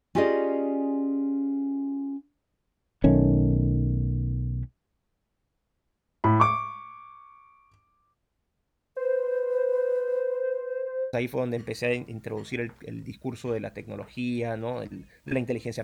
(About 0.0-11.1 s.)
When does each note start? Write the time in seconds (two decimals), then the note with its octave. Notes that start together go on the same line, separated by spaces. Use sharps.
0.15 C#4 F4 G4 G#4 D5 D#5
3.04 B1 D#3 A3 C#4
6.24 A2 B5
6.40 C#6 D6
8.97 B4 C5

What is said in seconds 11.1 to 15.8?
ahí fue donde empecé a introducir el, discurso de la tecnología, ¿no? de la inteligencia